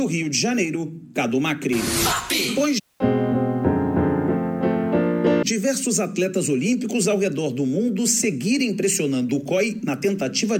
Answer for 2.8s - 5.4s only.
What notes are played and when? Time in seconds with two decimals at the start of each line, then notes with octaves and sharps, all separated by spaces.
3.00 B2 G#3 C4
3.31 B2 G#3 C4
3.64 F#2 D3 F3 G#3 C4
3.96 F#2 D3 F3 G#3 C4
4.28 F3 A3 C4
4.61 F3 A3 C4
4.92 F3 A#3 D4
5.24 F3 A#3 D4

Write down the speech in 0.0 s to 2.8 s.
Rio de Janeiro, Cadu Macri. Após